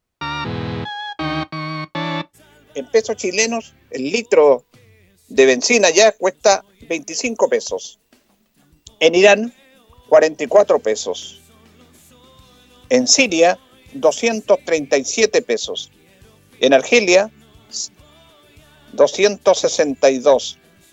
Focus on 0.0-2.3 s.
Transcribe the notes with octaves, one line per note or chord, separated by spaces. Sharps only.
D2 A#5 D6 F6
E2 G#2 B2
G#5
D2 D#3 D#4 G5 C#6
D#3 C#6
E3 D4 C#5 A5